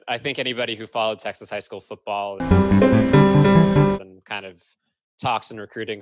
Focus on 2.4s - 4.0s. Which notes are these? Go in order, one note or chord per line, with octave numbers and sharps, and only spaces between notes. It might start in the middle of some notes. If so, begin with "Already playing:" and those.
Already playing: E3 C4
F#2 G3
G2
C4
A2
D3 G3
D3
G3
E3
D3 G3